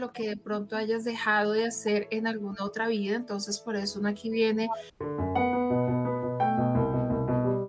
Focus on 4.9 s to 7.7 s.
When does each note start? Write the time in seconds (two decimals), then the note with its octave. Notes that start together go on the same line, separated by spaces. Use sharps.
5.00 D3
5.18 F#2
5.35 B3 F#5
5.53 B3
5.70 B2
5.87 B2
6.05 B3
6.23 B2
6.40 A3 G5
6.57 B2
6.75 C2
6.93 B2
7.10 C2
7.28 B2
7.44 G3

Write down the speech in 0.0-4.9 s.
lo que de pronto hayas dejado de hacer en alguna otra vida. Entonces, por eso uno aquí viene